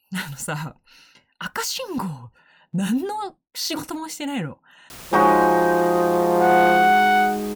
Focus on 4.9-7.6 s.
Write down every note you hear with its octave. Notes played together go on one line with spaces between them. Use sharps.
F3 G#3 D#4 F#4
F#5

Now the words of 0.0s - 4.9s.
あのさ、赤信号何の仕事もしてないの。